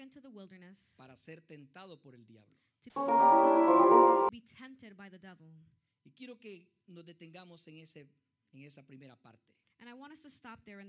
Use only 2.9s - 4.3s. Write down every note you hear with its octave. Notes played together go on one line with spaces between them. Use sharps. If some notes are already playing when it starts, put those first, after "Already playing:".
C#4 C#5
A#3 A#4
G3 G4
E4
D4
E4
F3 F4
G3 G4
A#3 A#4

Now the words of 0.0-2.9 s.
into the wilderness para ser tentado por el diablo. to